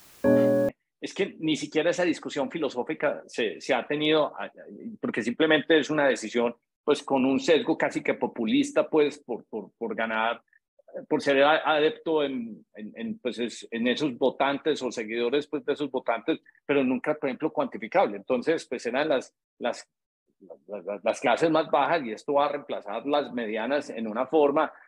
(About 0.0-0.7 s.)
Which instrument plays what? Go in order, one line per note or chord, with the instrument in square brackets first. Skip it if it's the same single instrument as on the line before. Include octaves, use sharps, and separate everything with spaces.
[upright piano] B2 G#3 B3 D4 [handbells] C#5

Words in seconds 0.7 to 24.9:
es que ni siquiera esa discusión filosófica se, ha tenido, porque simplemente es una decisión pues con un sesgo casi que populista, pues por, por, por ganar, por ser adepto en, en, pues en esos votantes o seguidores pues de esos votantes, pero nunca, por ejemplo, cuantificable. Entonces, pues eran las, las, las, las clases más bajas y esto va a reemplazar las medianas en una forma